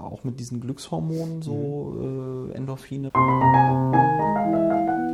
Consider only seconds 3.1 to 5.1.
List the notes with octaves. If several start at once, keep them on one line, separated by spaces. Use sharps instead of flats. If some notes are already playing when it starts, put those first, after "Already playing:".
C3 C6
B5
C3 A#5
G#5
C3
D#3 G#5
G#3 A#5
F5
E3
E5
E3 F5
F#5
B3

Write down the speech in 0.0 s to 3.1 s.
auch mit diesen Glückshormonen, so äh, Endorphine,